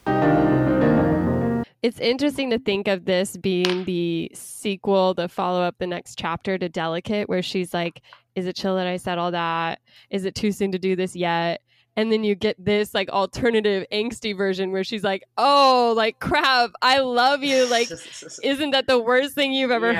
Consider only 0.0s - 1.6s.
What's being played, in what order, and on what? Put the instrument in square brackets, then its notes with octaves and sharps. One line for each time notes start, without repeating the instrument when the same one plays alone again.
[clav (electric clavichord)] C2 [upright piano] D#4 G4
[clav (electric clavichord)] D#3 [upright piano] D4 F4
[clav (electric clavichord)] C2
C3
[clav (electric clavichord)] C2 [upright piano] C4 D#4
[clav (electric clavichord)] D#3 [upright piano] A#3 D4
[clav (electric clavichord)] F2 [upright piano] A#3
[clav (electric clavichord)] F2
C3
[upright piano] A#3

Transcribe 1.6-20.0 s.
it's interesting to think of this being the sequel, the follow up, the next chapter to Delicate, where she's like, "Is it chill that I said all that? Is it too soon to do this yet?" And then you get this like alternative angsty version where she's like, "Oh, like crap, I love you, like." isn't that the worst thing you've ever Yeah.